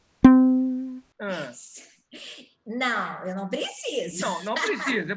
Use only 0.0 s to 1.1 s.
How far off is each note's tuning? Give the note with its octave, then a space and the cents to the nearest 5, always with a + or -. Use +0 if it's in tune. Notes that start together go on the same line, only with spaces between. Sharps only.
C4 -25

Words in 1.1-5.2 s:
Ah. Não, eu não preciso. Não, não precisa.